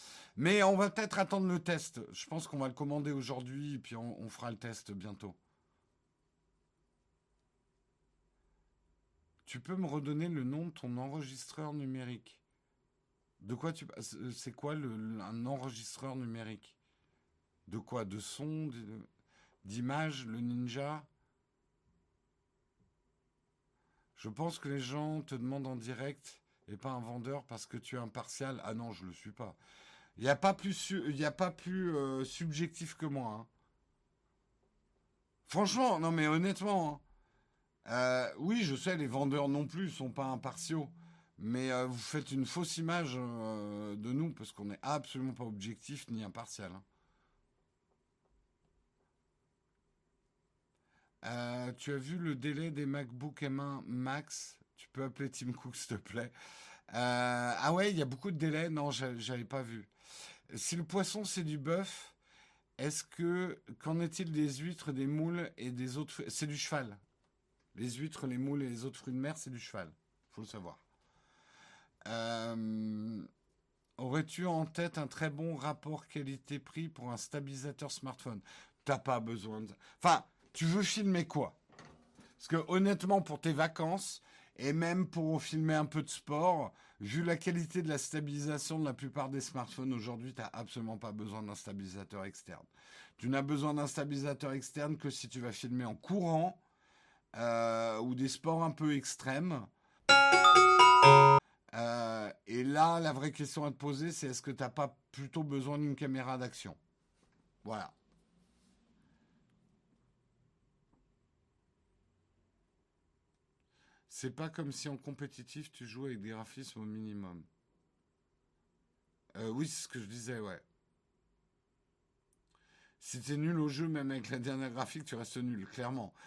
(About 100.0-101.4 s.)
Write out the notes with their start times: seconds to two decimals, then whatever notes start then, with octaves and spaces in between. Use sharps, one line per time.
100.09 C#4 F6
100.32 F#4
100.44 D#6
100.55 F#4
100.79 F#4 B5
101.03 C#3 A#5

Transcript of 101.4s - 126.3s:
Euh, et là, la vraie question à te poser, c'est est-ce que tu n'as pas plutôt besoin d'une caméra d'action? Voilà. C'est pas comme si en compétitif tu jouais avec des graphismes au minimum. Euh, oui, c'est ce que je disais, ouais. Si t'es nul au jeu, même avec la dernière graphique, tu restes nul, clairement.